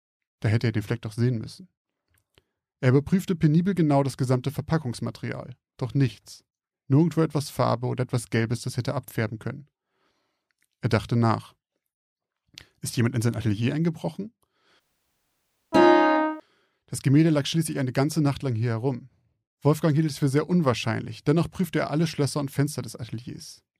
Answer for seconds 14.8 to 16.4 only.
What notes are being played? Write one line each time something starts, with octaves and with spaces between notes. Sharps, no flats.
C#4 D#4 F4